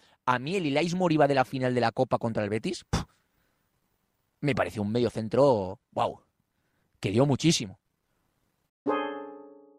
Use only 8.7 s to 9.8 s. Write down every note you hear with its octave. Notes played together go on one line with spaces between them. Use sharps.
C#4 D4 G#4 A4 C5 C#5